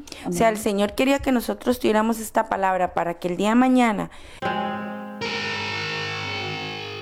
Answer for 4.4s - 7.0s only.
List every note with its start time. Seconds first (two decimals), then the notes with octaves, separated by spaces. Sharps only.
4.42 G#3 C4
5.22 G#4 A#4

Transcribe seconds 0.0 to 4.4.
O sea, el Señor quería que nosotros tuviéramos esta palabra para que el día de mañana